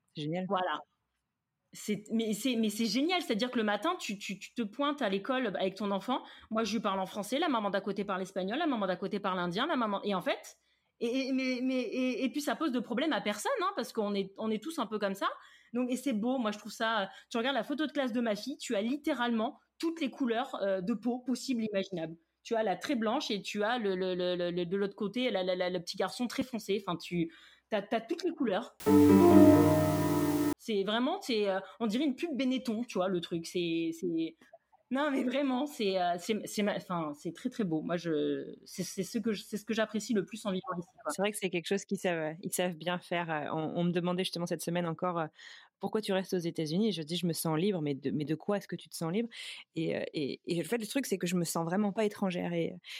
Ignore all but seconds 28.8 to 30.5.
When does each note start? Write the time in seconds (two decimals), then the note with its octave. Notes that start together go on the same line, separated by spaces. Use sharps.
28.86 G2 A4
29.09 G3
29.20 F4
29.30 G2 D#4
29.52 D#3 D#4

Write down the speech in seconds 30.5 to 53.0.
C'est vraiment, c'est, euh, on dirait une pub Benetton, tu vois, le truc. C'est, non, mais vraiment, c'est, euh, c'est, enfin, c'est très très beau. Moi, je, c'est, ce que, c'est ce que j'apprécie le plus en vivant ici. C'est vrai que c'est quelque chose qu'ils savent, ils savent bien faire. On, me demandait justement cette semaine encore pourquoi tu restes aux États-Unis? Je dis, je me sens libre, mais de, mais de quoi est-ce que tu te sens libre? Et, euh, et, et, le fait, le truc, c'est que je me sens vraiment pas étrangère et,